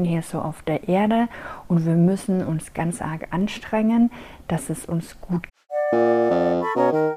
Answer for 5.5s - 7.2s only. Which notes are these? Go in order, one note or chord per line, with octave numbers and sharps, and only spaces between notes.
D5 F#5
A#2
F2
A4 B5 C#6
B2 C#4 A#5
D#3 A#4 G5